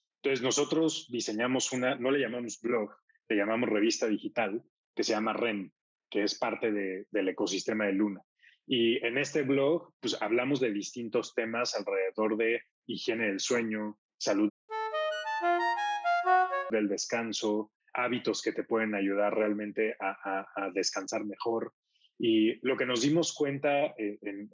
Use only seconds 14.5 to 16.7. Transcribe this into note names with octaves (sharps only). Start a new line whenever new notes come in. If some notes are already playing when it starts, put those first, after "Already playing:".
A4
D#5
F#6
A5
F4
A#5
G#5
F5
F#4
C#5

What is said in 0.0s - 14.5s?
Entonces nosotros diseñamos una, no le llamamos blog, le llamamos revista digital, que se llama REN, es parte del ecosistema de Luna. Y en este blog, pues hablamos de distintos temas alrededor de higiene del sueño, salud